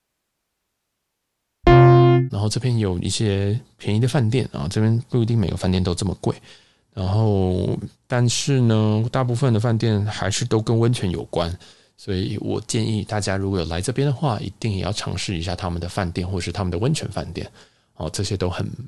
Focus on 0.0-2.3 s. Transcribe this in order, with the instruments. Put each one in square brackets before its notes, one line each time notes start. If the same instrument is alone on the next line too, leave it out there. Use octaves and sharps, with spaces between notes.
[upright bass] C3 C4 [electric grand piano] F4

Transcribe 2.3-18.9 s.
然后这边有一些便宜的饭店啊，这边不一定每个饭店都这么贵。然后，但是呢，大部分的饭店还是都跟温泉有关，所以我建议大家如果有来这边的话，一定也要尝试一下他们的饭店或是他们的温泉饭店哦，这些都很